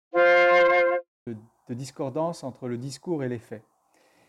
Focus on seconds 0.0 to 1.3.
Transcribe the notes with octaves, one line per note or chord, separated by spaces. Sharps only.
F4 C5